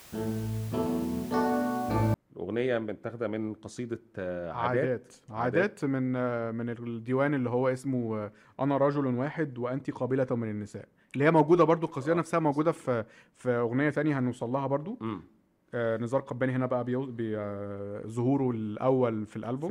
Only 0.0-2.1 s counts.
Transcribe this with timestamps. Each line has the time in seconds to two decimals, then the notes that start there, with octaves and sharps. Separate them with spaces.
0.12 A1 A2 A3
0.72 E2 B2 F#3 A3 E4
1.31 B2 A3 D4 F#4
1.88 A1 A2 E3 D4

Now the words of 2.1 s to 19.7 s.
الأغنية متاخدة من قصيدة آه، عادات. عادات. عادات. من آه، من الديوان اللي هو اسمه أنا رجل واحد وأنت قبيلة من النساء اللي هي موجودة برضو القصيدة آه. نفسها موجودة في في أغنية تانية هنوصل لها برضو. مم. آه نزار قباني هنا بقى بيو... بي... آه ظهوره الأول في في الألبوم.